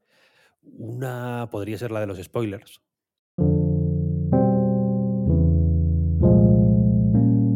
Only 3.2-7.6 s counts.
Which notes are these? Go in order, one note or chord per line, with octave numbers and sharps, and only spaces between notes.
F2 D3 F3
B2 G3 C4
E2 C#3 E3
C2 A#2 F3 G#3
A#2 G3 A#3 C#4